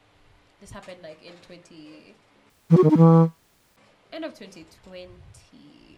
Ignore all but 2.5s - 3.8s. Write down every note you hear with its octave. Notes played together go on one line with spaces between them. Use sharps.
E3
F#4
D#3
D#4
E3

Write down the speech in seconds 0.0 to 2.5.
This happened like in 20,